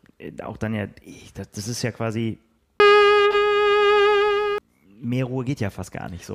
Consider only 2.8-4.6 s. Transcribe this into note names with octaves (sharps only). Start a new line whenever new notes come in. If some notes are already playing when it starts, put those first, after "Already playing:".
Already playing: G#4
G#4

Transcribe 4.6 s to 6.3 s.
mehr Ruhe geht ja fast gar nicht so.